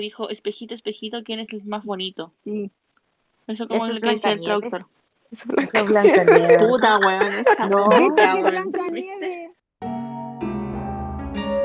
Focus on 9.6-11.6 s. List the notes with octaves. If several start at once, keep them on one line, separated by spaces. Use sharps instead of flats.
C#3 A#3 A#4 E5 F#5 A#5
C#2 C3 A3
A#1 D#2 G5
B1 C#4
D#3 G#3 C#5 D5 A#5